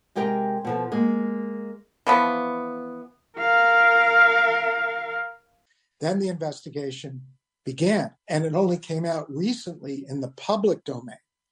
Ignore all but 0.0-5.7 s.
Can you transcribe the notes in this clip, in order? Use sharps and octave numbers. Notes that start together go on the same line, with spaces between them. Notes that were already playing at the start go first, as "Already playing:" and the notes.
C3 G#3 G4 A#4 G5
B2 F3 A4
G#3 A#3
E3 F3 B3
A#4 F5